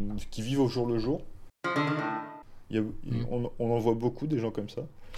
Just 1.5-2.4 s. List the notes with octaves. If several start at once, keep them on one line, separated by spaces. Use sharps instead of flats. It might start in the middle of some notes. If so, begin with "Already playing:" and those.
F3
D3
D#3
A2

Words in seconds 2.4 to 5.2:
Il y a, mm. on, on, en voit beaucoup des gens comme ça.